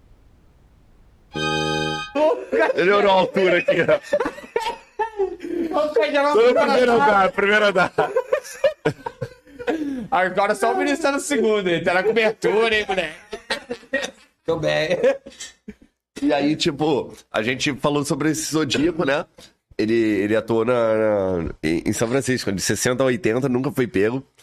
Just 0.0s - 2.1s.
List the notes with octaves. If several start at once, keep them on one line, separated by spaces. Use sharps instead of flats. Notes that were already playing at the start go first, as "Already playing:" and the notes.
D#2 G#5 D#6 G6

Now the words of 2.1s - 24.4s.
Melhorou a altura aqui, ó. Tô no primeiro andar, primeiro andar. Agora só o ministro tá no segundo, ele tá na cobertura, hein, moleque. Tô bem. E aí, tipo, a gente falou sobre esse Zodíaco, né? Ele, ele atuou na, na- em São Francisco, de 60 a 80, nunca foi pego.